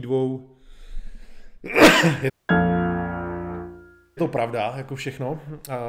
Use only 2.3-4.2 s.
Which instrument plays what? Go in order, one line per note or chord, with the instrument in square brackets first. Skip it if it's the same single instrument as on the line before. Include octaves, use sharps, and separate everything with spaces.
[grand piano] A#1 F2 A4 F5 F6 G#6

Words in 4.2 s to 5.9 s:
to pravda, jako všechno.